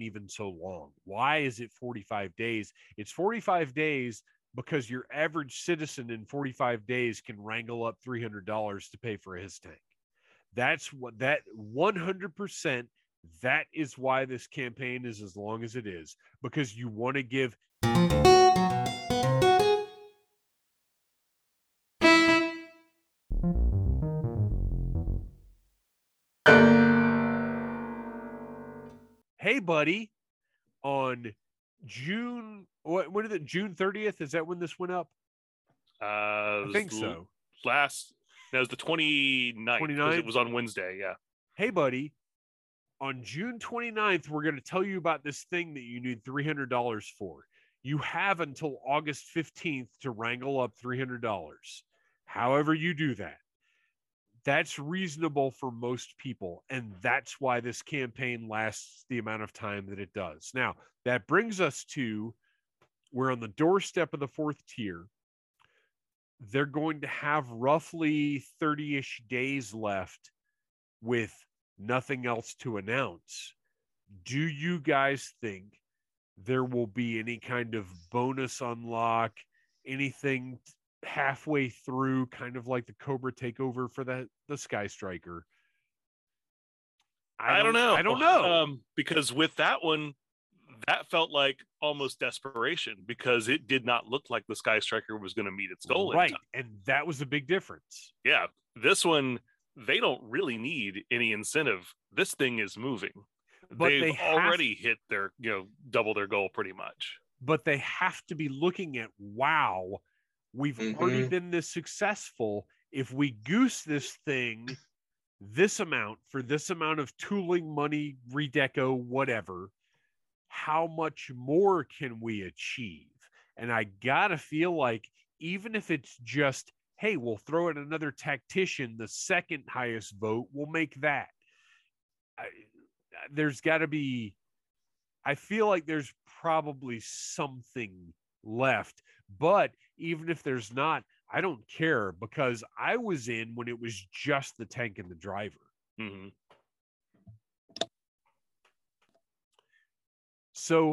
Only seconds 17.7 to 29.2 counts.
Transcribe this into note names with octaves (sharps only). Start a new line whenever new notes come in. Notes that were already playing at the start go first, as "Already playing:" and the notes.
A#2
F3
D2
F#4
F#3
B2
F5
B3
C3
F#4
G#4
E4
D#1
F3
A#1
G2
C2
D#3
A#2
G#2
F#1
F1
E2
F#1
G1 A#3 A4 D5 F#6 G6